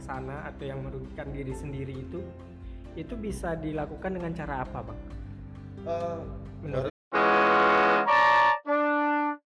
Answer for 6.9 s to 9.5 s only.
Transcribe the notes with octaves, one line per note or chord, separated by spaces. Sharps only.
E3 G#3 B3 C#4 F4 F#4
C#5 D5 A5 A#5
D4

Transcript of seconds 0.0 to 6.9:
sana atau yang merugikan diri sendiri itu itu bisa dilakukan dengan cara apa bang? Eh, Menurut